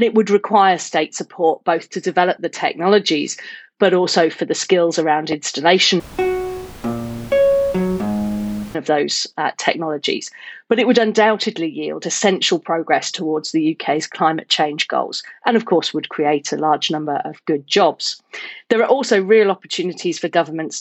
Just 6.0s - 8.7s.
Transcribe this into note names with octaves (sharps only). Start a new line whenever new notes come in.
F#4
A#2
C#5
F#3
G#2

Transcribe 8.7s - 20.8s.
of those uh, technologies. But it would undoubtedly yield essential progress towards the UK's climate change goals, and of course, would create a large number of good jobs. There are also real opportunities for governments